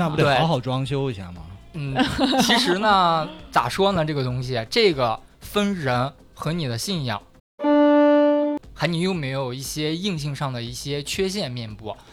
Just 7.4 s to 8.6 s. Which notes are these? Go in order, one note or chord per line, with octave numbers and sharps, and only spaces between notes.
D4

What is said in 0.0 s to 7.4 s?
那不得好好装修一下吗？嗯，其实呢，咋说呢？这个东西，这个分人和你的信仰，